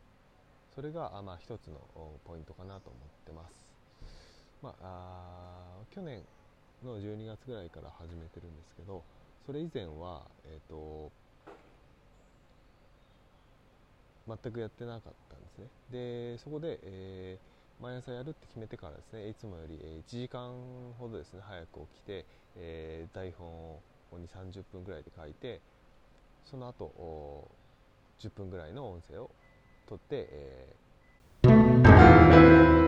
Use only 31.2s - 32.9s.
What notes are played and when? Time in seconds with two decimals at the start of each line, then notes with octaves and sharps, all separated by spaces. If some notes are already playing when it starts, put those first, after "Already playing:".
31.44 B2 A3
31.84 D#1 F2 G#2 G#3
31.97 D#2 E3 F4 F#4
32.30 C4 E4 B4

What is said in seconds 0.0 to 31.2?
それがあ、まあ、一つのポイントかなと思ってます、まあ、あ去年 の12月ぐらいから始めてるんですけど それ以前は、えー、と全くやってなかったんですね。でそこで、えー毎朝やるって決めてからですねいつもより1時間 ほどですね早く起きて、えー台本を 2 3 0分ぐらいで書いて その後 10分ぐらいの音声を 取って、えー